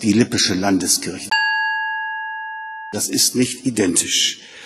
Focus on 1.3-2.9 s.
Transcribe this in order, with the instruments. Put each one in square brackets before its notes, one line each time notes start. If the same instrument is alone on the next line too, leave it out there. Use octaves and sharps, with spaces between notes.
[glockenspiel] A5 G#6 F7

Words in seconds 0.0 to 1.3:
die Lippische Landeskirche.